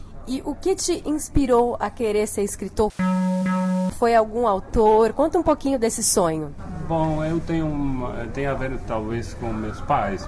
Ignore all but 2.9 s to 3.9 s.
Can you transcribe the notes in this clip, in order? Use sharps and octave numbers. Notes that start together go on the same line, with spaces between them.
F#3
F#3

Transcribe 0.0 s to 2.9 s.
E o que te inspirou a querer ser escritor?